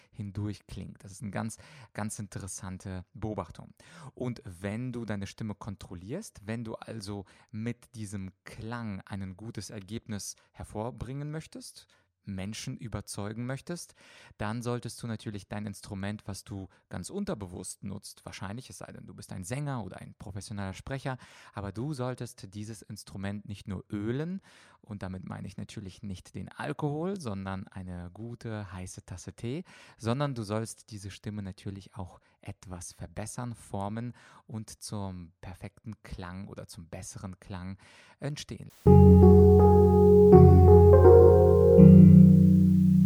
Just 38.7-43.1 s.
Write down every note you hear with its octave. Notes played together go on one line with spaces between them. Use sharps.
F2 C#3 F#3 G#4
F#4
G#4
F2 C#3 F3 F#4
G#4
C5
F#4 A#4
F#2 D#3 F#3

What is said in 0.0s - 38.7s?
hindurchklingt. Das ist eine ganz, ganz interessante Beobachtung. Und wenn du deine Stimme kontrollierst, wenn du also mit diesem Klang ein gutes Ergebnis hervorbringen möchtest, Menschen überzeugen möchtest, dann solltest du natürlich dein Instrument, was du ganz unterbewusst nutzt, wahrscheinlich, es sei denn, du bist ein Sänger oder ein professioneller Sprecher, aber du solltest dieses Instrument nicht nur ölen, und damit meine ich natürlich nicht den Alkohol, sondern eine gute heiße Tasse Tee, sondern du sollst diese Stimme natürlich auch etwas verbessern, formen und zum perfekten Klang oder zum besseren Klang entstehen